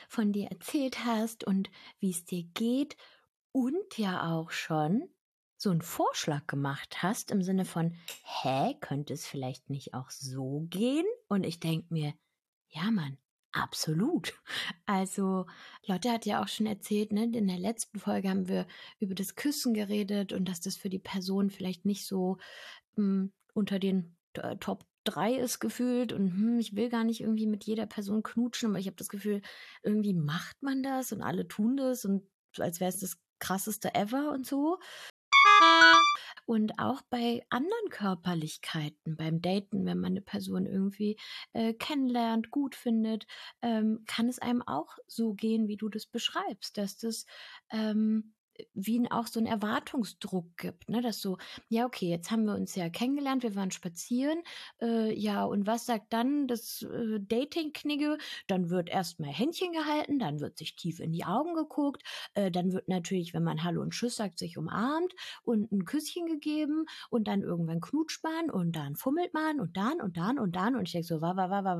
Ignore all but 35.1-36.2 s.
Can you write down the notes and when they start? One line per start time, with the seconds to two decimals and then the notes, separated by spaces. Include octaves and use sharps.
35.33 C#6 D6
35.45 G#4
35.60 E4
35.81 F#6
35.93 D6